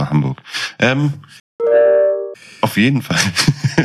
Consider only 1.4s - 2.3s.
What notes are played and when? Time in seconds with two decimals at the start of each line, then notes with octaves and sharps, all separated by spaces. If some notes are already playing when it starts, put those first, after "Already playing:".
1.60 A#4
1.67 D5
1.73 G4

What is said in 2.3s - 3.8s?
auf jeden Fall.